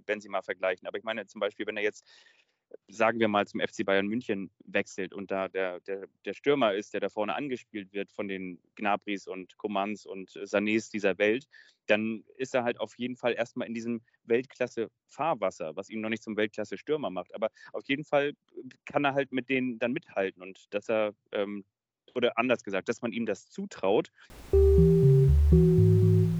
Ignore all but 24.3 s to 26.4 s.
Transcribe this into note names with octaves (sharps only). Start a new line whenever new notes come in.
D2 G4
E3
C#3
D2
E3 F#4
G#2
E3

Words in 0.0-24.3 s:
Benzema vergleichen, aber ich meine zum Beispiel, wenn er jetzt sagen wir mal, zum FC Bayern München wechselt und da der, der, der Stürmer ist, der da vorne angespielt wird von den Gnabris und Commands und Sanés dieser Welt, dann ist er halt auf jeden Fall erstmal in diesem Weltklasse-Fahrwasser, was ihn noch nicht zum Weltklasse-Stürmer macht. Aber auf jeden Fall kann er halt mit denen dann mithalten und dass er, ähm, oder anders gesagt, dass man ihm das zutraut,